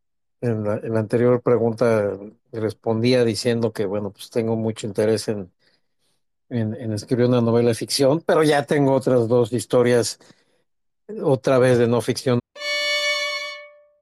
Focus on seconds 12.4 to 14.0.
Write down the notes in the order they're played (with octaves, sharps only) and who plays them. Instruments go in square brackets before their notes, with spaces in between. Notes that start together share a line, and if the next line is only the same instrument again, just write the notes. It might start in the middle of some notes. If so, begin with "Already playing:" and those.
[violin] D5 C#6